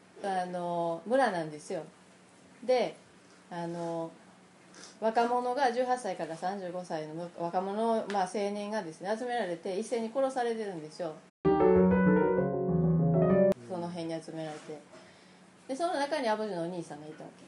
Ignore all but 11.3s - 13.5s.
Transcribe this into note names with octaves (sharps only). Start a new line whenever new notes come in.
D#3 G4
F#3 A4
F#2 A#4
F#2 B4
D#3 A4
A#4
F#3
B4
C#3 C5
F#3
E2
E2
C#3
F#3 E5
D#5
G3 D5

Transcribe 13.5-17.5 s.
その辺に集められて。でその中にアボジのお兄さんがいたわけ。